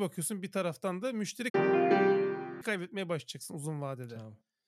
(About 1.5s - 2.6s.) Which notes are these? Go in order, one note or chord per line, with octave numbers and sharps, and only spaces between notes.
F2 C3 D#3 G3 G4
F4
G3 G4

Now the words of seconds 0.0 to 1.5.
bakıyorsun bir taraftan da müşteri